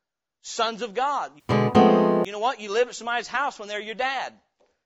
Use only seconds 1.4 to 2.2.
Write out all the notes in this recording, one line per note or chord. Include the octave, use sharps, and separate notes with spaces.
B2 D3 G#3
F3 G#3 A3 B3 C4 C5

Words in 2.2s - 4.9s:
You know what? You live at somebody's house when they're your dad.